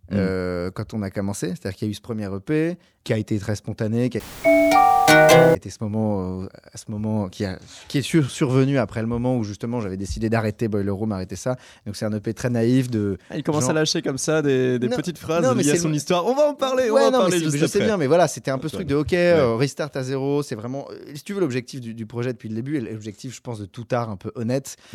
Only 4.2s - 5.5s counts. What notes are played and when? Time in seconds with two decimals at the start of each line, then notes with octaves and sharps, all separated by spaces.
4.44 D4 E5 C#7
4.71 A#4 F#5 G5 D6
5.08 D#3 F#4 A#4
5.29 C3 E3 C5